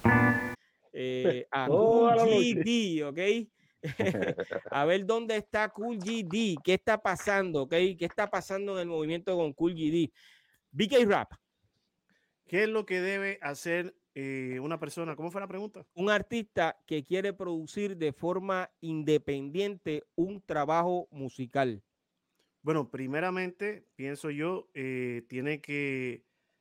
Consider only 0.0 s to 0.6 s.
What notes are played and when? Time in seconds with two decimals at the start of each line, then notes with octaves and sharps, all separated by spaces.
0.05 A#2
0.08 B3
0.12 D4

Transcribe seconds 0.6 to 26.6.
Eh, a Cool. GD, ¿ok? a ver dónde está Cool GD, qué está pasando, ¿ok? ¿Qué está pasando en el movimiento con Cool GD? BK Rap, ¿Qué es lo que debe hacer eh, una persona? ¿Cómo fue la pregunta? un artista que quiere producir de forma independiente un trabajo musical. Bueno, primeramente, pienso yo, eh, tiene que,